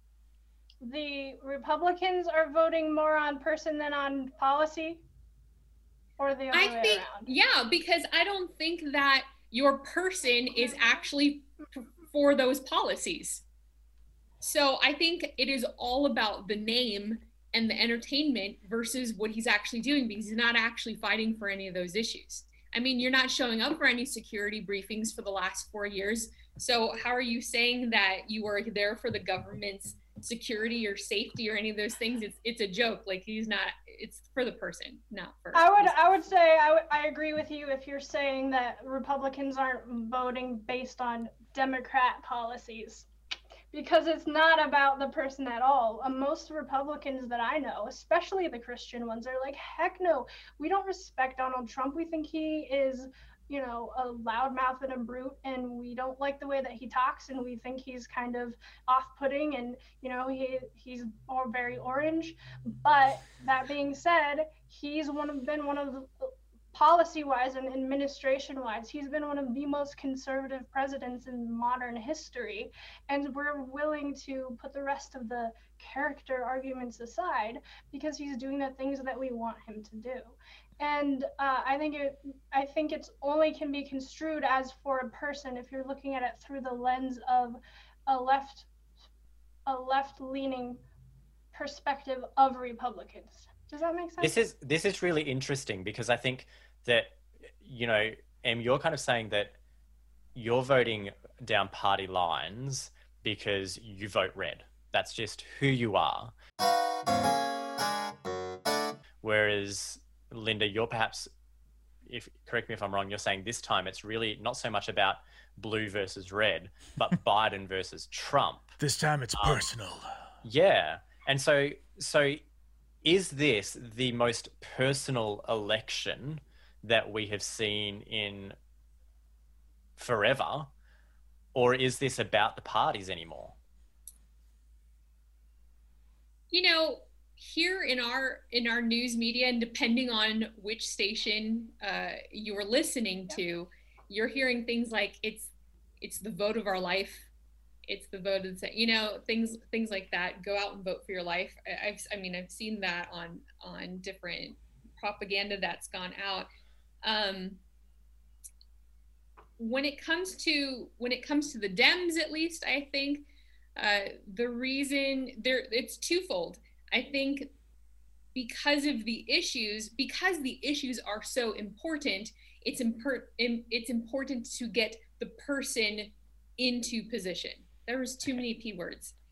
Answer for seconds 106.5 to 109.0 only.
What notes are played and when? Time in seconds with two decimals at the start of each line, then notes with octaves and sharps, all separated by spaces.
106.59 D#4 F#4 B4 D#5 F5
107.07 E2 G#2 C#4 F5
107.24 A#3 C#4 G#4
107.78 G#3 D4 G#4 A#4 F#5
108.25 F#2
108.66 A3 D4 E4 D5 D#5 F#5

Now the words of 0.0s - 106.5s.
the Republicans are voting more on person than on policy? Or the other I way think, around? yeah, because I don't think that your person is actually for those policies. So I think it is all about the name and the entertainment versus what he's actually doing because he's not actually fighting for any of those issues. I mean, you're not showing up for any security briefings for the last four years. So how are you saying that you are there for the government's security or safety or any of those things? It's it's a joke. Like he's not. It's for the person, not for. I would I would say I would- I agree with you if you're saying that Republicans aren't voting based on Democrat policies. Because it's not about the person at all. Uh, most Republicans that I know, especially the Christian ones, are like, heck no, we don't respect Donald Trump. We think he is, you know, a loudmouth and a brute, and we don't like the way that he talks, and we think he's kind of off-putting, and you know, he he's all very orange. But that being said, he's one of been one of the policy wise and administration wise he's been one of the most conservative presidents in modern history. And we're willing to put the rest of the character arguments aside because he's doing the things that we want him to do. And uh, i think it i think it's only can be construed as for a person if you're looking at it through the lens of a left a left leaning perspective of republicans. Does that make sense? This is this is really interesting because I think that you know, Em, you're kind of saying that you're voting down party lines because you vote red. That's just who you are.